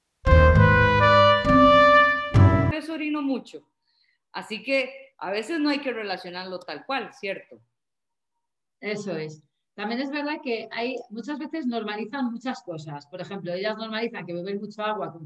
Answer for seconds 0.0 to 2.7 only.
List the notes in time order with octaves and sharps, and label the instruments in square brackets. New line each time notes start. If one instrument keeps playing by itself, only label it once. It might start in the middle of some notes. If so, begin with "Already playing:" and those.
[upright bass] D#2 D#3 [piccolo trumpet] C5
[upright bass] G#2 [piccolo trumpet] B4
[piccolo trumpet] D5
[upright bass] C4 C#4 [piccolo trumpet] D5
[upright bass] F#2 C3 [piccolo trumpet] E4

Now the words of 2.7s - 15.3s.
eso orino mucho. Así que a veces no hay que relacionarlo tal cual, ¿cierto? Eso es. También es verdad que hay muchas veces normalizan muchas cosas. Por ejemplo, ellas normalizan que beber mucho agua con